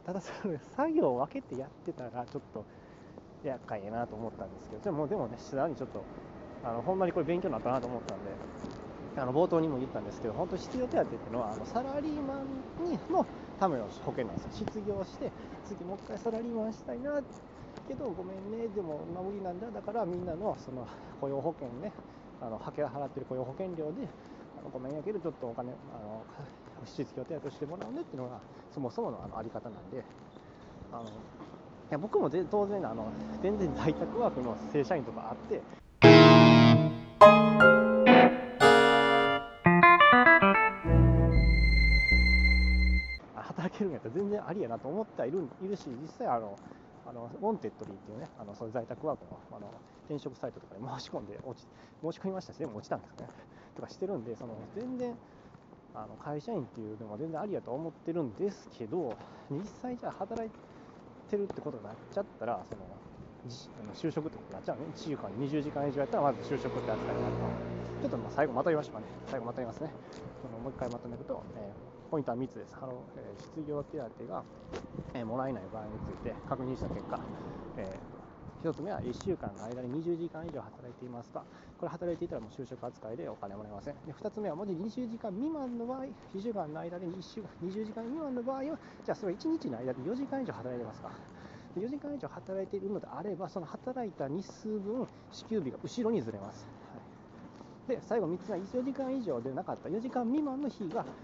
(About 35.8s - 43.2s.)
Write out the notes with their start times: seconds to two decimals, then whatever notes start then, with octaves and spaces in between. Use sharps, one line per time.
36.04 A#2 D#3 E4 G#4
37.21 D#3 A3 G#4 D#5 G#5 C6
37.60 G4 C5 E5 F6
38.07 D2 A#2 F3 B3
38.61 C#3 A#3 G#4 D5 F5 F#5
39.66 F3
39.83 F4
40.00 D5
40.13 B3
40.26 E4
40.42 G3
40.54 A4
40.86 B1 E3
41.35 A1 C7
42.11 B1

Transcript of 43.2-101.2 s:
働けるんやったら全然ありやなと思ってはいるいるし、実際あの、あの Wantedly っていうね、あのそういう在宅ワークのあの転職サイトとかに申し込んで落ち、申し込みましたし、でも落ちたんですね、とかしてるんで、その全然、あの会社員っていうのも全然ありやと思ってるんですけど、実際じゃあ働いてるってことになっちゃったら、その就職ってことになっちゃうね。1週間20時間以上やったら、まず就職って扱いになると。ちょっとまあ最後まとめましょうかね。最後まとめますね。そのもう一回まとめると、えー、ポイントは3つです。あのえー、失業手当が、えー、もらえない場合について確認した結果、えー、1つ目は1週間の間に20時間以上働いていますか、これ働いていたらもう就職扱いでお金もらえません。で2つ目は、もし20時間未満の場合、1週間の間で 1, 週間20時間未満の場合は、じゃあそれは1日の間で4時間以上働いてますか。4時間以上働いているのであれば、その働いた日数分、支給日が後ろにずれます。はい、で、最後3つは4時間以上でなかった4時間未満の日が、